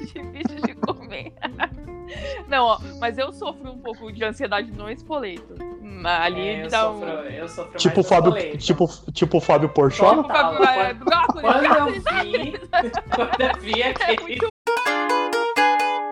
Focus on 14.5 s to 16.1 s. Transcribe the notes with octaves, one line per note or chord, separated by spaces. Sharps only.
A#4
B4
D4 F4 G#4 D5
B4
A#4
D4 G#4 B4
B4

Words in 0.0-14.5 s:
difícil de comer. Não, ó, mas eu sofro um pouco de ansiedade no espoleto. Ali é, me dá sofro, um. eu sofro Tipo Fábio, tipo, tipo o Fábio Porchat? Tipo, Fábio, é, brócolis, Quando eu vi, quando eu vi É aquele muito